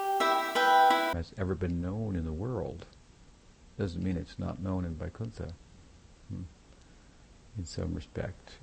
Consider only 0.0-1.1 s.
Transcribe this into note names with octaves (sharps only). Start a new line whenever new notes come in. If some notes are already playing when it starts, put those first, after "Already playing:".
Already playing: G4
E4 E5 G5
B4 E5 G5
E4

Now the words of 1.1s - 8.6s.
has ever been known in the world. Doesn't mean it's not known in Vaikuntha. Hmm. In some respect,